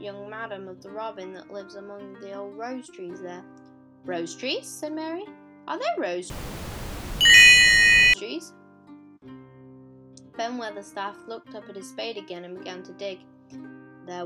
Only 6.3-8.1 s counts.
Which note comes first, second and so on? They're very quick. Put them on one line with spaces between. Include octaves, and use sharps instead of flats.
F#7 A#6 B6 D#7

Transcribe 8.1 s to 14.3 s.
trees? Ben Weatherstaff looked up at his spade again and began to dig. There